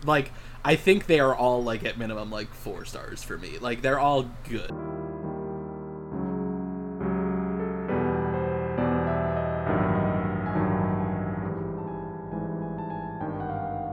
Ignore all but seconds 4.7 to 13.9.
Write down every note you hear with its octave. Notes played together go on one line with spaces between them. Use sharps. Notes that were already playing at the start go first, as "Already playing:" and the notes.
Already playing: D#2 D#3 G3 F4
E4
D#2 D#3 G3
C#2 C#3 F#3
C#2 C#3 F#3 G4
G#4
A4
E2 B2 G3 B4
C5
E2 B2 G3 D5
E5
D#5
A1 G2 D#3 F#3 E5
D#5
G#5
A1 G2 D#3 F#3 A5
G#5
G#1 G#2 E3 G3
A5
G#5
G#1 G#2 E3 G3 G#5
G#5
A5
G#5
G#1 G2 D#3 G5
F#5
F5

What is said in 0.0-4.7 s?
Like, I think they are all like at minimum like four stars for me. Like, they're all good.